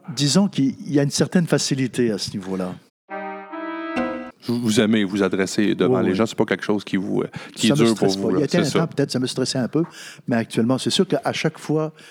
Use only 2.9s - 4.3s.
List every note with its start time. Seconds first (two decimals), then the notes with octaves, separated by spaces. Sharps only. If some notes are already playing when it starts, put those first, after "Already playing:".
3.09 G3 D#4
3.50 D#4 E4
3.97 B3 C5 F#5